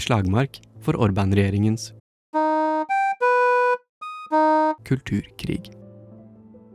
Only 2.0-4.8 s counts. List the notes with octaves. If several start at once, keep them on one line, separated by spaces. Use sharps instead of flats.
D#4
G5
B4
D#6
D#4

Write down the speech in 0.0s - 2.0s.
slagmark for Orban-regjeringens